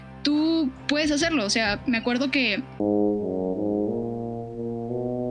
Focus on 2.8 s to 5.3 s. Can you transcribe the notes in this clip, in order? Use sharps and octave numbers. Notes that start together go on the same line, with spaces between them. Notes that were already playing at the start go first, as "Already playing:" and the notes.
Already playing: G#2
F#2
G#2
A#2
A#2
B2